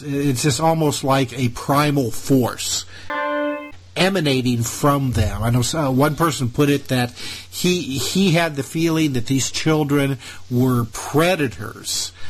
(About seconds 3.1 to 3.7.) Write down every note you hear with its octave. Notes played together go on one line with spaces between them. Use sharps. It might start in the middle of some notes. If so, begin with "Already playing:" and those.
Already playing: D4 C5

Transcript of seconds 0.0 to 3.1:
it's just almost like a primal force